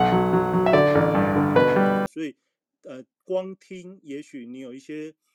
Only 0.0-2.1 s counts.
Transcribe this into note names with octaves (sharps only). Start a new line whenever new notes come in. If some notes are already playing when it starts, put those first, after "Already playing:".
Already playing: B1 F#5
F#3
F#3
F#3
E5
D3 D5
A1
G2
D3
B2 B4
G3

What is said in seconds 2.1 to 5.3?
所以，呃，光听也许你有一些